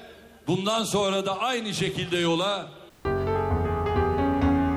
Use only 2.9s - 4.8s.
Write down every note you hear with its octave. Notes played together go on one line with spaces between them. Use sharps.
F#1 G4
A4
G#4
E2
G#4
G#4
E2 G4
C#4
E2 C#4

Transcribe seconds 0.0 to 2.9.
bundan sonra da aynı şekilde yola